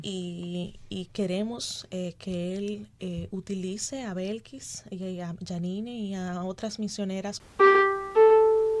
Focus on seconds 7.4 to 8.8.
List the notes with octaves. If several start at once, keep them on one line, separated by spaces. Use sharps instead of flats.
G4
A4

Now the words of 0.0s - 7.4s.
Y, queremos eh, que Él eh, utilice a Belkis y a Janine y a otras misioneras